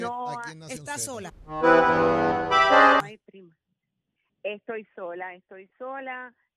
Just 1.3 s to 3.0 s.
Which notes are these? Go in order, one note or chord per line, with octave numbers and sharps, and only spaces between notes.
D#3
E3 G3 B3 C4 E4 B4
E2 G2 B3
G4 E5 B5 D6
C#4 D4 G#4 C5 D5 D#5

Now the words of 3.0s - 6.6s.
No hay Estoy sola, estoy sola.